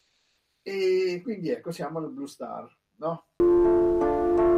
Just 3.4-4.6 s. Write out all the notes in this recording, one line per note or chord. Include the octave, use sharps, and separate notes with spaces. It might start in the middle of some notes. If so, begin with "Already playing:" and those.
Already playing: F3 D4 A4
A3
D4 F4 A4
A3